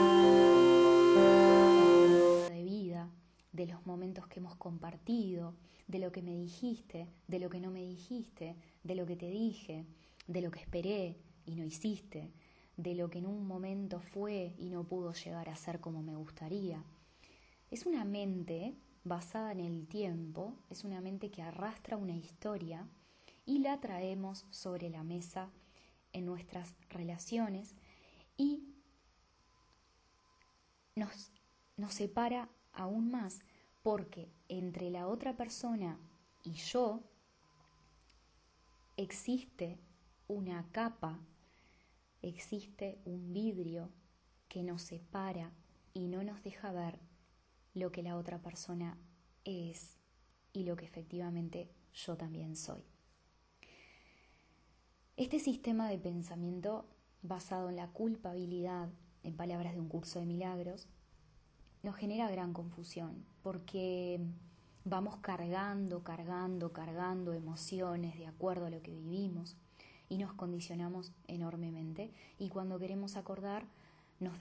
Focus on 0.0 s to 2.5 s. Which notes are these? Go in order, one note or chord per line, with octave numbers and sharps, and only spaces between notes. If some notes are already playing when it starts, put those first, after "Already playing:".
Already playing: G3 F4
C3
C3
C3
G3
C3
F3
F3